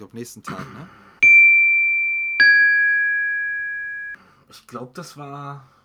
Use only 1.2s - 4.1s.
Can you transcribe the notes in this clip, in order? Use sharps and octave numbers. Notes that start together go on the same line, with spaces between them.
D7
G#6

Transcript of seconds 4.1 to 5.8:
Ich glaube, das war.